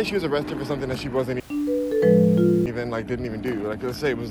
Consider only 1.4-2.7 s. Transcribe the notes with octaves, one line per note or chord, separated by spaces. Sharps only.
D4
B4
A4
A2 F3 G#3 B4
F4